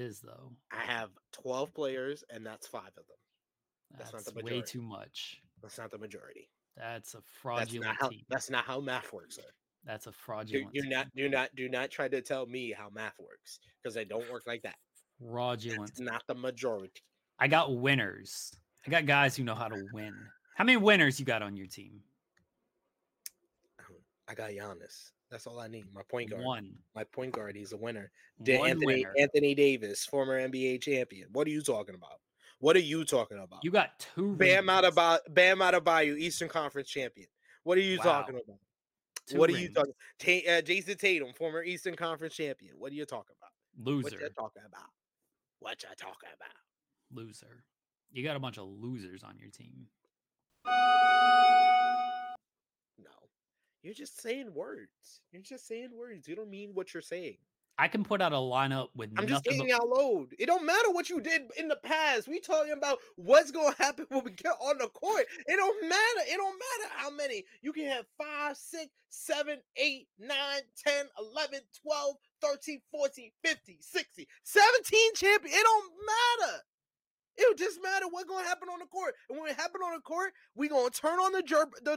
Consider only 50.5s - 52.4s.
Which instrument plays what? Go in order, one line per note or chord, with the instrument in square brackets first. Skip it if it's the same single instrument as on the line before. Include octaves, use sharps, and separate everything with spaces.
[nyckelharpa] F#5 D#6